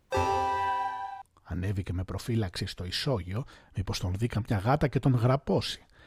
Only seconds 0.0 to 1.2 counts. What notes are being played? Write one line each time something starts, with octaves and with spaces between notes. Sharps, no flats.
F2 G4 C5 G5 A5 B5